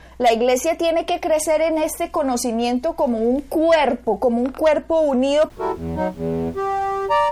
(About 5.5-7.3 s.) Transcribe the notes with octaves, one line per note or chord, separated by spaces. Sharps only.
G3 E4 F#4 A4 A#4
E2
F#3 D#4
E2
G4
D5 A#5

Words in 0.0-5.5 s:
La iglesia tiene que crecer en este conocimiento como un cuerpo, como un cuerpo unido